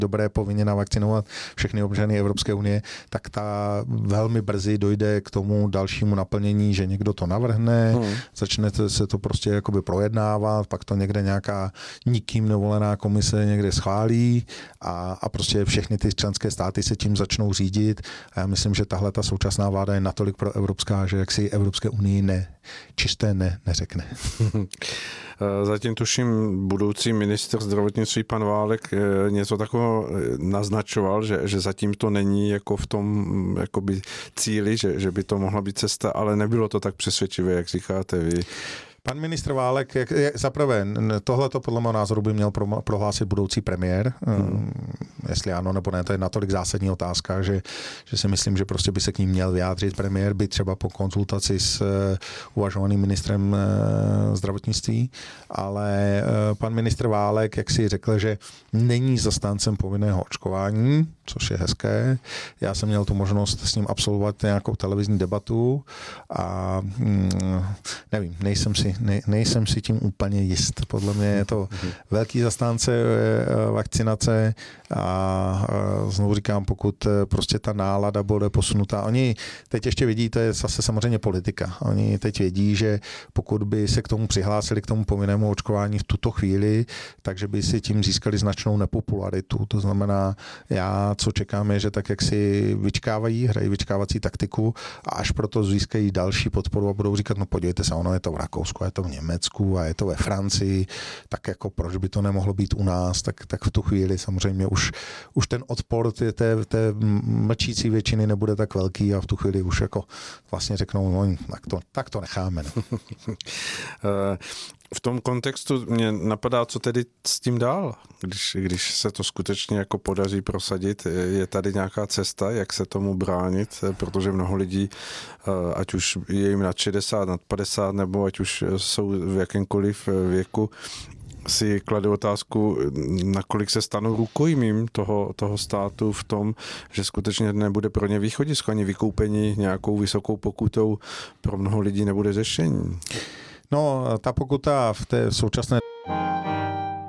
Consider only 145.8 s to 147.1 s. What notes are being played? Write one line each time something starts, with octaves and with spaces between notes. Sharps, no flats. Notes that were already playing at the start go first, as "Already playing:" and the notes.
Already playing: A#4
F2 D#3 G#3 G5
G2 D#3 G3 G5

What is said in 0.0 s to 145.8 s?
dobré povinně navakcinovat všechny občany Evropské unie, tak ta velmi brzy dojde k tomu dalšímu naplnění, že někdo to navrhne, hmm. začne se to prostě jakoby projednávat, pak to někde nějaká nikým nevolená komise někde schválí a, a prostě všechny ty členské státy se tím začnou řídit a já myslím, že tahle ta současná vláda je natolik pro evropská, že jak si Evropské unii ne, čisté ne, neřekne. Zatím tuším budoucí minister zdravotnictví pan Válek eh, něco takového eh, naznačoval, že, že zatím to není jako v tom mm, jakoby cíli, že, že by to mohla být cesta, ale nebylo to tak přesvědčivé, jak říkáte vy. Pan ministr Válek, jak, jak, zaprvé, tohle to podle mého názoru by měl pro, prohlásit budoucí premiér, hmm. jestli ano nebo ne, to je natolik zásadní otázka, že, že si myslím, že prostě by se k ním měl vyjádřit premiér, by třeba po konzultaci s uh, uvažovaným ministrem uh, zdravotnictví, ale uh, pan ministr Válek, jak si řekl, že není zastáncem povinného očkování, což je hezké. Já jsem měl tu možnost s ním absolvovat nějakou televizní debatu a mm, nevím, nejsem si, ne, nejsem si tím úplně jist. Podle mě je to velký zastánce eh, vakcinace a znovu říkám, pokud eh, prostě ta nálada bude posunutá. Oni teď ještě vidí, to je zase samozřejmě politika. Oni teď vědí, že pokud by se k tomu přihlásili, k tomu povinnému očkování v tuto chvíli, takže by si tím získali značnou nepopularitu. To znamená, já co čekám je, že tak jak si vyčkávají, hrají vyčkávací taktiku a až proto získají další podporu a budou říkat, no podívejte se, ono je to v Rakousku, je to v Německu a je to ve Francii, tak jako proč by to nemohlo být u nás, tak, tak v tu chvíli samozřejmě už, už ten odpor té, té, té mlčící většiny nebude tak velký a v tu chvíli už jako vlastně řeknou, no tak to, tak to necháme. No. V tom kontextu mě napadá, co tedy s tím dál, když, když se to skutečně jako podaří prosadit. Je tady nějaká cesta, jak se tomu bránit, protože mnoho lidí, eh, ať už je jim nad 60, nad 50, nebo ať už jsou v jakémkoliv věku, si klade otázku, nakolik se stanou rukojmím toho, toho státu v tom, že skutečně nebude pro ně východisko ani vykoupení nějakou vysokou pokutou pro mnoho lidí nebude řešení. No, ta pokuta v té současné